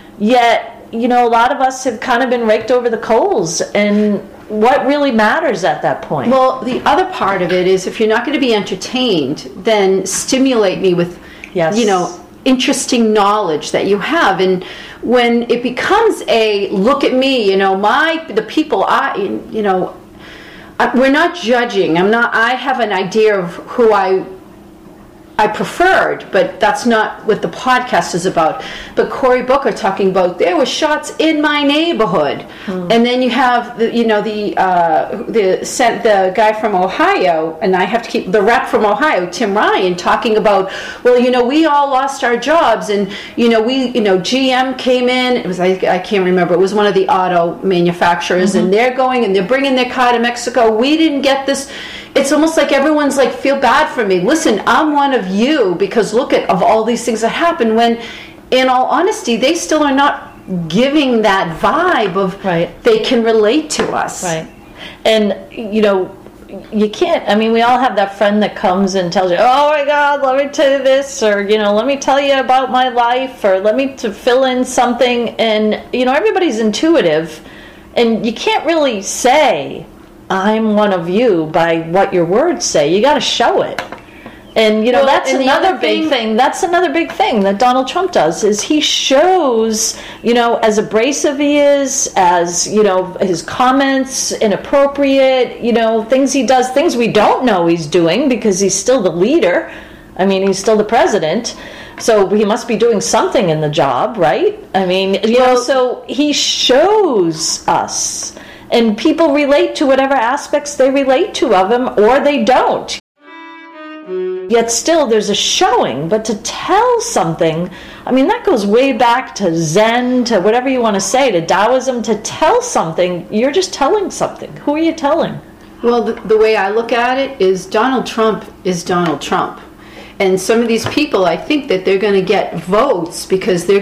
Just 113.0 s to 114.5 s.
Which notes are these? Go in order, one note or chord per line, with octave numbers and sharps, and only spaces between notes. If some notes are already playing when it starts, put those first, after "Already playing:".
D4 E4
D#4
F#3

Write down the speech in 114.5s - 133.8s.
Yet still there's a showing. But to tell something i mean that goes way back to zen to whatever you want to say to taoism to tell something you're just telling something. Who are you telling? Well, the, the way I look at it is Donald Trump is Donald Trump. And some of these people, I think that they're going to get votes because they're